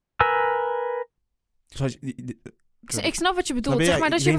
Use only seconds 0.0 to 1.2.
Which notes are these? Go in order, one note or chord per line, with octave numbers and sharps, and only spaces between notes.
A#4 B4 G#5 E6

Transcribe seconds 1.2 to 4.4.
zoals, die- Ik, ik snap wat je bedoelt. Zeg maar dat je niet.